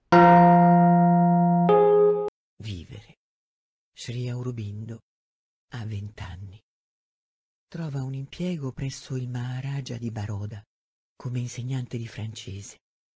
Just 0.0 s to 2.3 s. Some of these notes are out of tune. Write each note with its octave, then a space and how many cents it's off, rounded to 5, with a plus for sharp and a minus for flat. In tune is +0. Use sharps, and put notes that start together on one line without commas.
F3 -15 F5 +0 A#5 +0
G#4 +0 C5 +0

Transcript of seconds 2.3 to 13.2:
vivere. Sri Aurobindo ha vent'anni. Trova un impiego presso il Maharaja di Baroda come insegnante di francese,